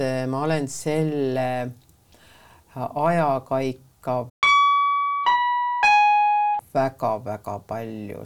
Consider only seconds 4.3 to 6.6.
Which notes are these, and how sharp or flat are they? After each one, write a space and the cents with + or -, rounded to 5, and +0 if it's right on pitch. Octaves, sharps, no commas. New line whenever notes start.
C#6 +45
B5 -25
G#5 +5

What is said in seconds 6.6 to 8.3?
väga-väga palju